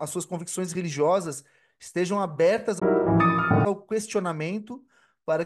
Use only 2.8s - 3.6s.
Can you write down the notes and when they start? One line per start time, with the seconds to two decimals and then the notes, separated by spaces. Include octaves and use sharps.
2.81 F#3 G3 D#4 E4 A#4
3.05 A1 E3 F3
3.19 D6 D#6 A6 C#7 D#7
3.38 F6
3.50 F#2 A2 D3 D#3